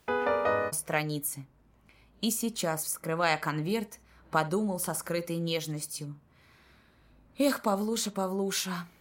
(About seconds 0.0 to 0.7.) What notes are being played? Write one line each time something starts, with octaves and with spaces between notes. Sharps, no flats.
B3 G#4 B4
A#4 D5
G#2 B4 D#5